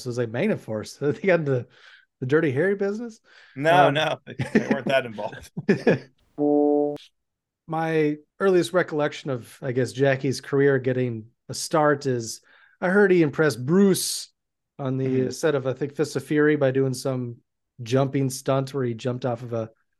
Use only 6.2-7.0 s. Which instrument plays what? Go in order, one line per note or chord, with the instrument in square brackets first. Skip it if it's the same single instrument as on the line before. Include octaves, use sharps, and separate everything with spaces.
[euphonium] D3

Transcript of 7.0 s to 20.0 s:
my earliest recollection of, I guess, Jackie's career getting a start is I heard he impressed Bruce on the Mhm. set of, I think, Fist of Fury by doing some jumping stunt where he jumped off of a